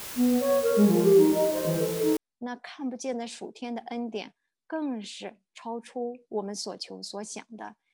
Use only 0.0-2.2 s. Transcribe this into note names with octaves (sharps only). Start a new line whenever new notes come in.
B3
C#5
A#4
G#3
F3
G4
D#4
D#5
C5
E3
A4
D#4